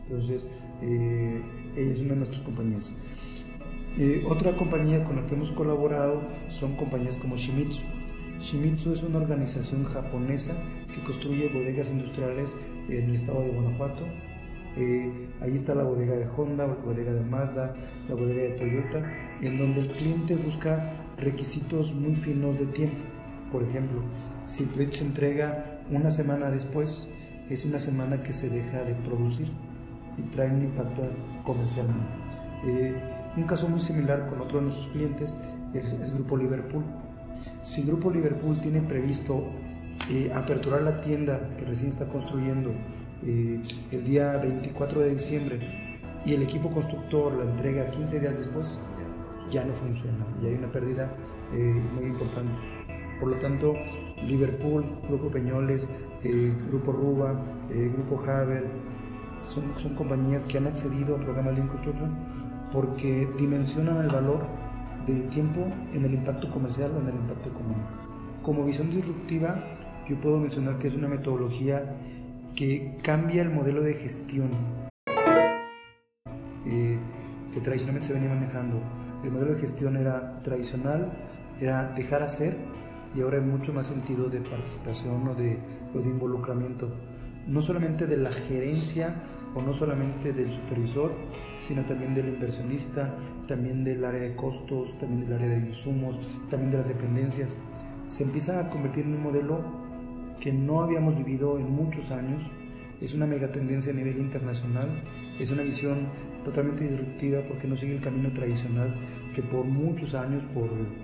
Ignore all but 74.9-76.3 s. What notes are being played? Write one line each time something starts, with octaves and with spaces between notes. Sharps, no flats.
C#5
A4
E4
A#4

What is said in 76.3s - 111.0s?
eh, que tradicionalmente se venía manejando. El modelo de gestión era tradicional, era dejar hacer y ahora hay mucho más sentido de participación o de, o de involucramiento no solamente de la gerencia o no solamente del supervisor, sino también del inversionista, también del área de costos, también del área de insumos, también de las dependencias. Se empieza a convertir en un modelo que no habíamos vivido en muchos años. Es una mega tendencia a nivel internacional, es una visión totalmente disruptiva porque no sigue el camino tradicional que por muchos años, por